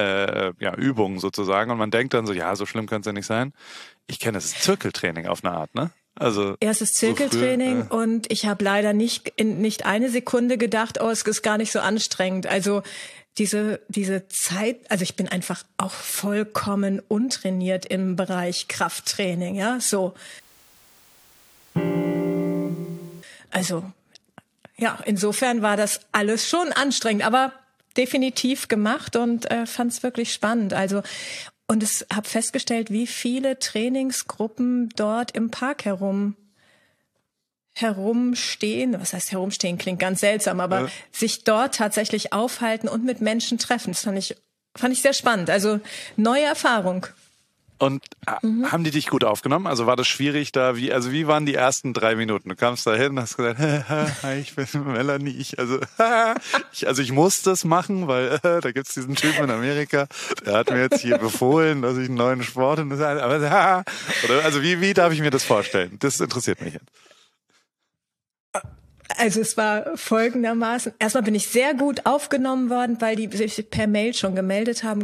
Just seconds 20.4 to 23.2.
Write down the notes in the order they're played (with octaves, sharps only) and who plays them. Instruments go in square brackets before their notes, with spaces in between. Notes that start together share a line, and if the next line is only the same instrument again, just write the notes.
[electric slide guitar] E3 F3 D4 G4